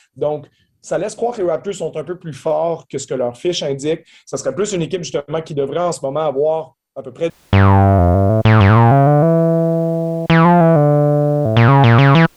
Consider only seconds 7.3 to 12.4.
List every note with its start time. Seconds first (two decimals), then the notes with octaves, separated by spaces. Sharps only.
7.53 G2
7.98 F2
8.14 G2
8.29 A2
8.45 A2
8.60 G2
8.70 A2
8.76 A#2
8.91 C#3
9.07 D3
9.22 E3
10.30 E3
10.45 F3
10.60 E3
10.76 D3
11.45 A2
11.57 A#2
11.68 C#3
11.84 A#2
11.99 C#3
12.15 E3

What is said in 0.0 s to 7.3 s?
Donc, ça laisse croire que les Raptors sont un peu plus forts que ce que leur fiche indique. Ça serait plus une équipe justement qui devrait en ce moment avoir à peu près